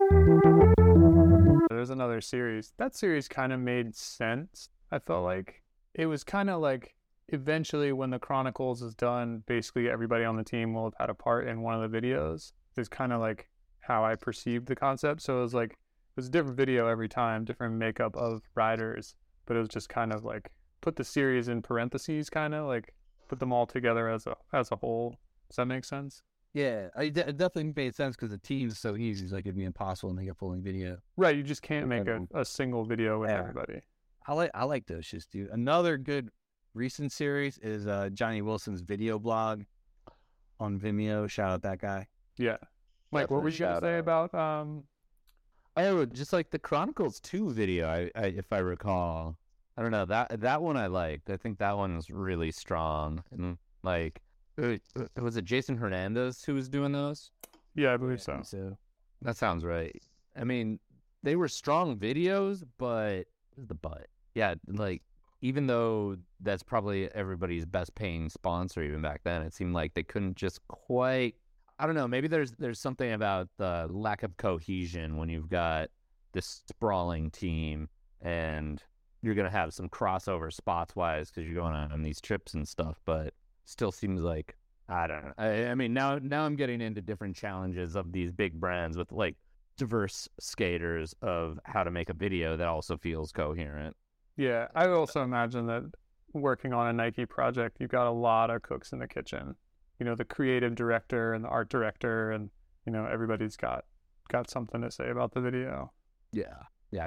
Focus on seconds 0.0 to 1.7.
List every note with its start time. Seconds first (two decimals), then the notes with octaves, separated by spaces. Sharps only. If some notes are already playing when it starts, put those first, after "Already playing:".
Already playing: G4
0.11 E2
0.27 E3
0.44 E3
0.61 F2 A4
0.78 F2 A4
0.95 E3 E4
1.12 F2
1.29 G2
1.47 D3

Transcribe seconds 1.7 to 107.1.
There's another series. That series kind of made sense. I felt like it was kind of like eventually when the Chronicles is done, basically everybody on the team will have had a part in one of the videos. Is kind of like how I perceived the concept. So it was like it was a different video every time, different makeup of riders, but it was just kind of like put the series in parentheses, kind of like put them all together as a as a whole. Does that make sense? Yeah, I, it definitely made sense because the team's so easy. It's like it'd be impossible to make a full video. Right. You just can't make a, a single video with Yeah. everybody. I like I like those shits, dude. Another good recent series is uh, Johnny Wilson's video blog on Vimeo. Shout out that guy. Yeah. Mike, what were you gonna say out. about um Oh, just like the Chronicles 2 video, I, I if I recall. I don't know that that one I liked. I think that one was really strong and like was it Jason Hernandez who was doing those? yeah, I believe so. So That sounds right. I mean, they were strong videos, but the but yeah, like even though that's probably everybody's best paying sponsor even back then, it seemed like they couldn't just quite. I don't know. Maybe there's there's something about the lack of cohesion when you've got this sprawling team and you're gonna have some crossover spots wise because you're going on these trips and stuff, but still seems like I don't know. I, I mean, now now I'm getting into different challenges of these big brands with like diverse skaters of how to make a video that also feels coherent. Yeah, I also imagine that working on a Nike project, you've got a lot of cooks in the kitchen. You know, the creative director and the art director, and you know everybody's got got something to say about the video. Yeah, yeah.